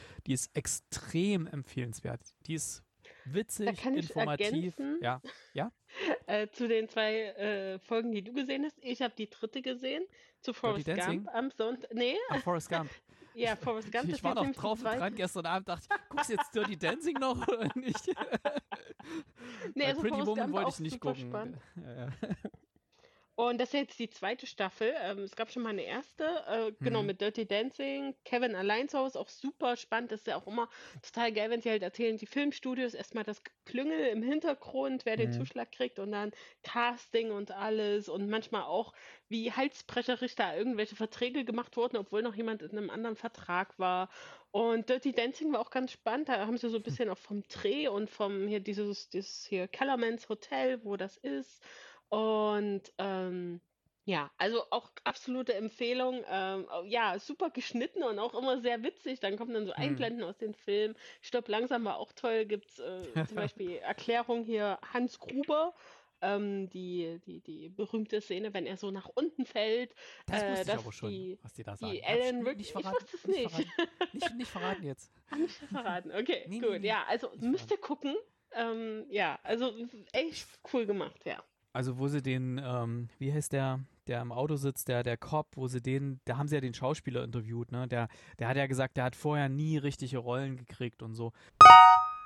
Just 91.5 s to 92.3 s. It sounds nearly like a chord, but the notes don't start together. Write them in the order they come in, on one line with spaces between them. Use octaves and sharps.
D#6 F#5 A#5